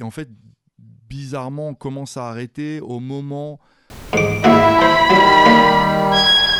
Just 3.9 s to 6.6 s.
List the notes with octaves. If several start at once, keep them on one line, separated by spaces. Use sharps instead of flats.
G#2 D6
G#2 A#3 E4 F#4 E5
C5 B5
D#3 F#3 G3 E4
A#3 C#4
G#6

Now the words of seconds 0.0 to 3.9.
Et en fait, bizarrement, on commence à arrêter au moment